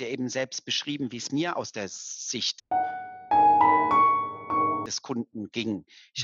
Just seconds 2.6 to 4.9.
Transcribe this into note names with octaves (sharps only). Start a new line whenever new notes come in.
F#5
G#5
B5
C#6
C#6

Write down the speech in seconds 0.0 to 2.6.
ja eben selbst beschrieben, wie es mir aus der Sicht